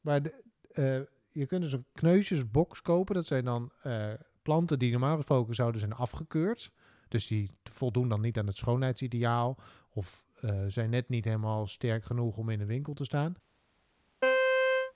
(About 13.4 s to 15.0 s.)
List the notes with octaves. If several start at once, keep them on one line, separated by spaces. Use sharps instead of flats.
C5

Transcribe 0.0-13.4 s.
Maar de, je kunt dus een kneusjesbox kopen. Dat zijn dan planten die normaal gesproken zouden zijn afgekeurd. Dus die voldoen dan niet aan het schoonheidsideaal. Of zijn net niet helemaal sterk genoeg om in de winkel te staan.